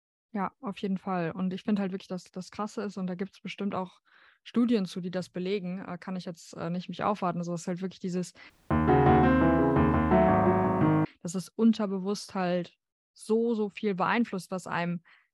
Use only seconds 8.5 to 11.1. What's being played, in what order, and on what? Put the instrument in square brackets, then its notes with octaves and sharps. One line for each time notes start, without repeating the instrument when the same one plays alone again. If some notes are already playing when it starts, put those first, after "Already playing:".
[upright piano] D#2
C#3 F#4
D#2 F#4
D#2 C4
E3
C#3
D#2
D#2
F#3 A3
G#1
F#3
G#1
D#3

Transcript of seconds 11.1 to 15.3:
dass es unterbewusst halt so, so viel beeinflusst, was einem